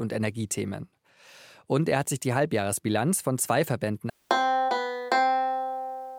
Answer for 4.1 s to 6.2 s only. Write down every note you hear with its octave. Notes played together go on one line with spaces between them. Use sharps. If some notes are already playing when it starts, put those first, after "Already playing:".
C4
B3
C4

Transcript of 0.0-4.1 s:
und Energiethemen. Und er hat sich die Halbjahresbilanz von zwei Verbänden